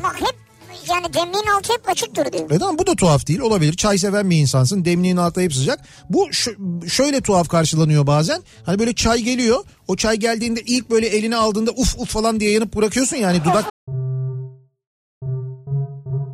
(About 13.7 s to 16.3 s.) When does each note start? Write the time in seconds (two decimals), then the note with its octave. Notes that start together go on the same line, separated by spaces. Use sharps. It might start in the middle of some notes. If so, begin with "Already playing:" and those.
13.87 C3
15.22 C3
15.67 C#3
16.06 C3
16.13 C#3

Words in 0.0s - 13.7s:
Ama hep yani demliğin altı hep açıktır diyor. E tamam bu da tuhaf değil olabilir. Çay seven bir insansın demliğin altı hep sıcak. Bu şöyle tuhaf karşılanıyor bazen. Hani böyle çay geliyor. O çay geldiğinde ilk böyle eline aldığında uf uf falan diye yanıp bırakıyorsun yani dudak